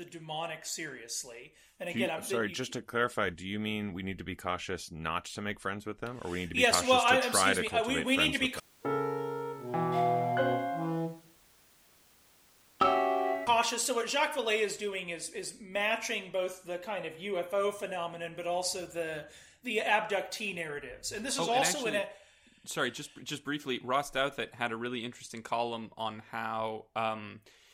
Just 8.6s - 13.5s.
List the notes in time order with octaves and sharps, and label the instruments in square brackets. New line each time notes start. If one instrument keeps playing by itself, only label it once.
[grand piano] C#3 A4 [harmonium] A#4
[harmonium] B2
[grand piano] E3
[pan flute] F5
[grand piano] C#4 C5 F#6
[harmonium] E3
[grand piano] C#4 [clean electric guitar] F#4 G4 [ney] E5 [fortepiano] E6